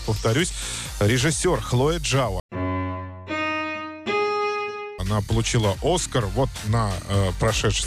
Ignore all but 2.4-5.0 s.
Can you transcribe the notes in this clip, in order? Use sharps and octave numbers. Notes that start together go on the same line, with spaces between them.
F#2
D#4
G#4